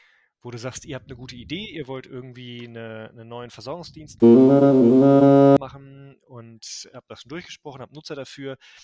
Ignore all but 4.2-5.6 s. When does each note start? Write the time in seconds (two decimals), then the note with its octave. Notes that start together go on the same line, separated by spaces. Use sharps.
4.22 A#2
4.35 C3
4.48 C#3
4.61 C#3
4.72 C3
4.81 A#2
4.91 C3
5.01 C#3
5.21 C#3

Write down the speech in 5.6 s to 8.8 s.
machen und habt das schon durchgesprochen, habt Nutzer dafür